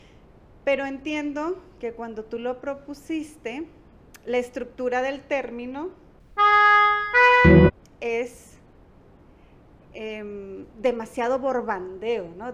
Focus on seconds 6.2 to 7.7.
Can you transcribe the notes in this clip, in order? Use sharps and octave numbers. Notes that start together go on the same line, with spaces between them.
G#4
B4
D#2 E3 F#3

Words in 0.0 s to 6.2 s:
Pero entiendo que cuando tú lo propusiste, la estructura del término